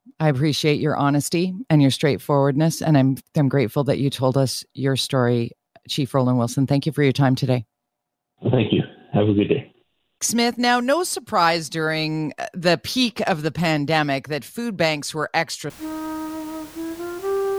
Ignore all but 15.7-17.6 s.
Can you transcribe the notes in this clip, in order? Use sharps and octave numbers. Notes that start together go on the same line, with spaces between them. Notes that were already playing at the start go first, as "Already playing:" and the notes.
D#4
E4
F4
G4